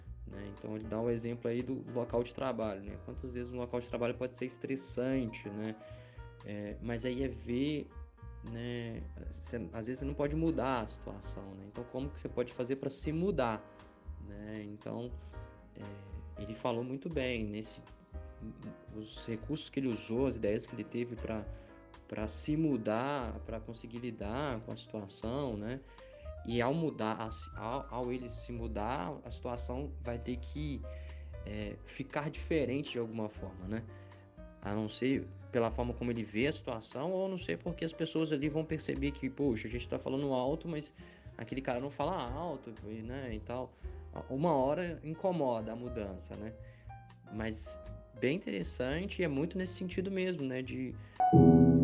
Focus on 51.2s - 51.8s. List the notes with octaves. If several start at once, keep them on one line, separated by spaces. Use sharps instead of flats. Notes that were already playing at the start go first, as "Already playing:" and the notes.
Already playing: F#5
E2 C3 E3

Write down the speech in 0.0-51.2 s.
né? Então ele dá um exemplo aí do local de trabalho, né? Quantas vezes um local de trabalho pode ser estressante, né? É, mas aí é ver né? Às vezes você não pode mudar a situação, né? Então como que você pode fazer para se mudar, né? Então é, ele falou muito bem nesse os recursos que ele usou, as ideias que ele teve para para se mudar, para conseguir lidar com a situação, né? E ao mudar, ao, ao ele se mudar, a situação vai ter que é, ficar diferente de alguma forma, né? A não ser pela forma como ele vê a situação, ou não sei porque as pessoas ali vão perceber que, poxa, a gente tá falando alto, mas aquele cara não fala alto, né, e tal. Uma hora incomoda a mudança, né? Mas bem interessante e é muito nesse sentido mesmo, né, de